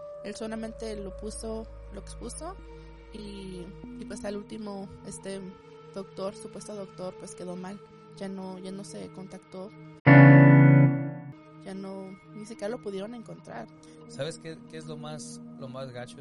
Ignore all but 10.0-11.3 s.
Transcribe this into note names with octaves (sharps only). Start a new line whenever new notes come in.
C#3 E3 B3 C#4 D4